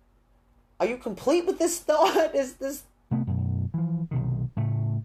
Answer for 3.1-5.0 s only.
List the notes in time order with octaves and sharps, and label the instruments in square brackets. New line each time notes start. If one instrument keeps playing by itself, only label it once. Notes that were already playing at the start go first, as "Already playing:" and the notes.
[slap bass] C3 A3 B3
F#2 B2
E3 F3
B1 C3 D#3
A2 C#3 A3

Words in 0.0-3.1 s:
are you complete with this thought? Is this